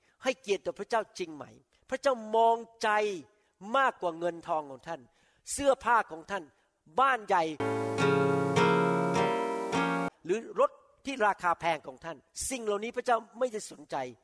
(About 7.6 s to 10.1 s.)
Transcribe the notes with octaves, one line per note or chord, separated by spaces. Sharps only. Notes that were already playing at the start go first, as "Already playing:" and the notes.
Already playing: A2 G3 A3 C#4 F4
C#3 F3 C#4
C#3 F3 A#3 E4
G3 A#3 E4
F3 A#3 C#4 G4 C#5